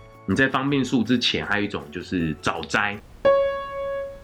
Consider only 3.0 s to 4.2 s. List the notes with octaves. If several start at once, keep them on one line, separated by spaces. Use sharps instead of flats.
C#5